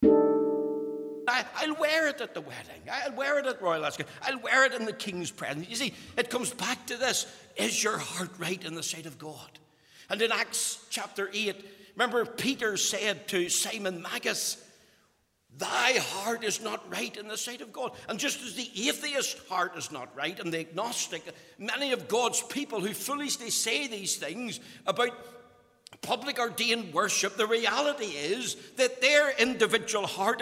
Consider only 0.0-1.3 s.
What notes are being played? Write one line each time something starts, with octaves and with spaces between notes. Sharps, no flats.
D4 D#4 G4 A4 D#5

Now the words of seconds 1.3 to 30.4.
I, I'll wear it at the wedding. I'll wear it at Royal Ascot. I'll wear it in the king's presence. You see, it comes back to this is your heart right in the sight of God? And in Acts chapter 8, remember Peter said to Simon Magus, Thy heart is not right in the sight of God. And just as the atheist heart is not right, and the agnostic, many of God's people who foolishly say these things about public ordained worship, the reality is that their individual heart